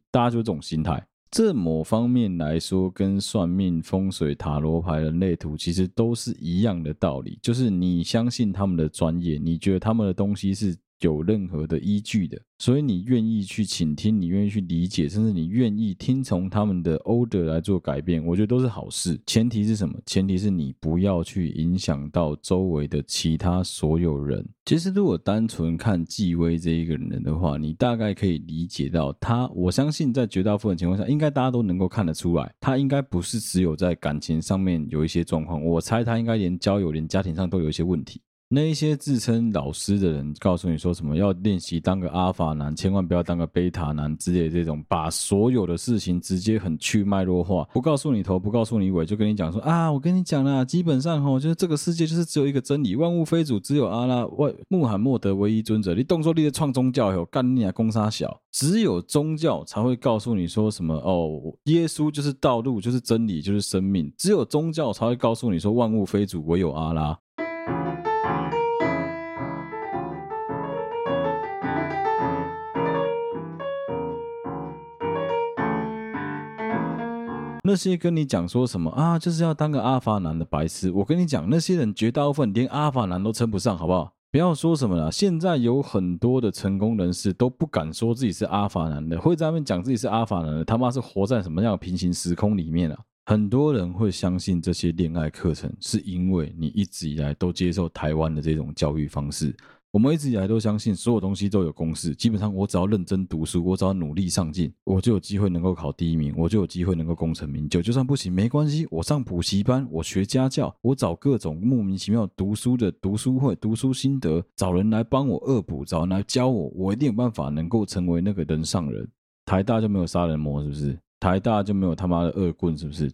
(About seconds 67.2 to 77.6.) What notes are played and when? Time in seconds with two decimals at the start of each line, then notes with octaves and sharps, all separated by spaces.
67.38 E4
67.67 D2 C#3 E3 F4
67.86 F4
68.05 A4
68.24 D2 C#3 E3
68.52 A#4
68.80 F2 C#3 E3 E4
69.36 C#2 C#3 E3
69.71 A4
69.82 G4
69.93 D2 C#3 E3 F4
70.12 G4
70.30 A4
70.49 C#2 C#3 E3 A4
70.63 C#5
70.72 A#4
70.77 A4
70.91 A#4
71.06 E2 C#3 E3 C#5
71.24 A4
71.43 G4
71.62 F2 D3 G4
71.76 E4
71.90 G4
72.05 A4
72.18 F2 C#3 E3
72.74 C#2 C#3 E3 A#4
72.85 D5
72.94 C#5
73.03 A#4
73.31 G2 E3
73.60 C#5
73.88 E2 C#3 E3 A#4
74.44 D2 C#3 E3
75.00 G2 E3 A#4
75.15 C#5
75.29 A#4
75.57 D2 C#3 E3 A3
76.14 G2 D3
76.58 A3
76.70 C#2 C#3 E3 A#3
76.98 A#3
77.27 D2 D3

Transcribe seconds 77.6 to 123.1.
那些跟你讲说什么啊，就是要当个阿法男的白痴，我跟你讲，那些人绝大部分连阿法男都称不上，好不好？不要说什么了，现在有很多的成功人士都不敢说自己是阿法男的，会在那边讲自己是阿法男的，他妈是活在什么样的平行时空里面啊？很多人会相信这些恋爱课程，是因为你一直以来都接受台湾的这种教育方式。我们一直以来都相信所有东西都有公式，基本上我只要认真读书，我只要努力上进，我就有机会能够考第一名，我就有机会能够功成名就。就算不行没关系，我上补习班，我学家教，我找各种莫名其妙读书的读书会、读书心得，找人来帮我恶补，找人来教我，我一定有办法能够成为那个人上人。台大就没有杀人魔，是不是？台大就没有他妈的恶棍，是不是？